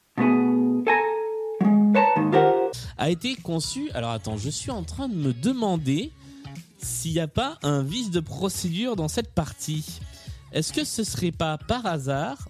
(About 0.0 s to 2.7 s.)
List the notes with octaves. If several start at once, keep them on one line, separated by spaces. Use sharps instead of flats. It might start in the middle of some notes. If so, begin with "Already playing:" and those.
B2 A3 B3 G#4
A4 G#5 A#5
F#3 G#3
B4 C#5 A5 A#5
D#2 G#2 D#3
F4 G4 A#4 C5 F#5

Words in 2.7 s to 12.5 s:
a été conçue. Alors attends, je suis en train de me demander s'il n'y a pas un vice de procédure dans cette partie. Est-ce que ce serait pas par hasard?